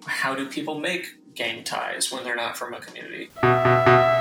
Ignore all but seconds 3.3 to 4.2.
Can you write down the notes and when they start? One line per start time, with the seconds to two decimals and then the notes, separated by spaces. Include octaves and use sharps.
3.42 B2 E5
3.65 B2
3.86 B2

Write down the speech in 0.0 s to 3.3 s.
How do people make gang ties when they're not from a community?